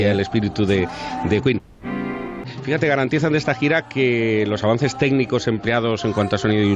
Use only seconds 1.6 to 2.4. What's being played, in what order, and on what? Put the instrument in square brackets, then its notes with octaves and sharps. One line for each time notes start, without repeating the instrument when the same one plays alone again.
[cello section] C#3 G3 B3 E4 F4 G4